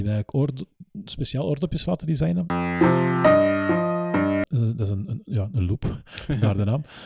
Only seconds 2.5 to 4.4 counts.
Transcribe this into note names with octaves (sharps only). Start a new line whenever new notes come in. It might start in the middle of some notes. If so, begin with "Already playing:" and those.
Already playing: F2
C3 F3
G2 D#5
F3
G2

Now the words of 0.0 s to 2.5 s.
hebben eigenlijk speciaal oordopjes laten designen.